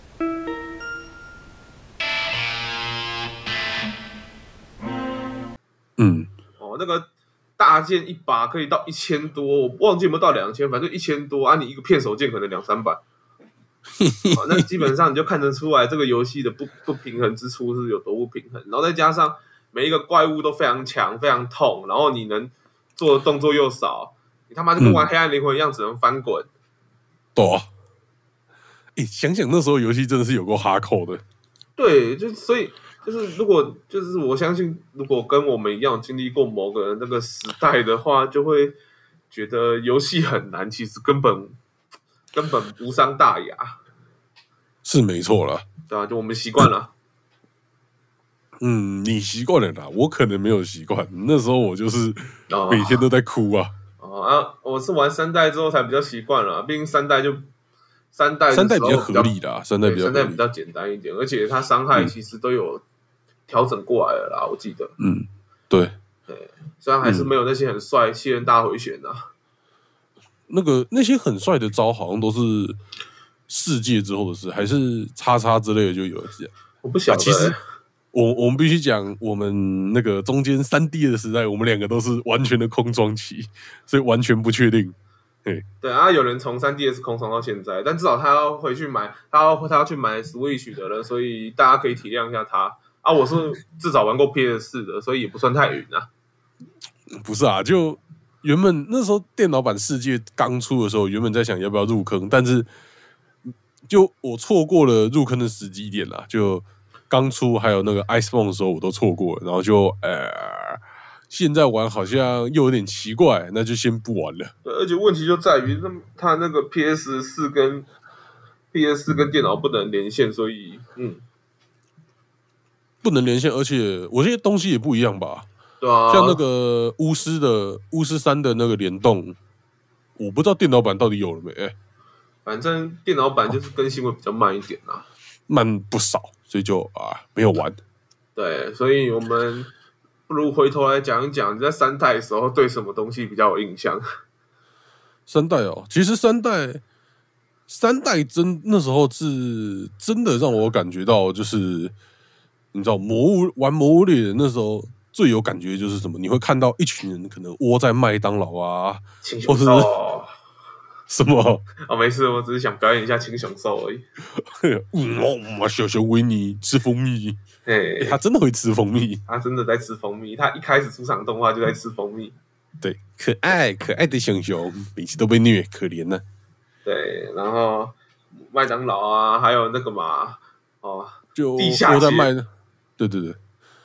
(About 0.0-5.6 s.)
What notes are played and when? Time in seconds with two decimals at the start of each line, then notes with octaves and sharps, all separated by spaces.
0.20 E4
0.47 A#4
0.80 F6
2.01 D4 E4
2.34 A#2
3.47 A#2 A3
4.80 A#2 C4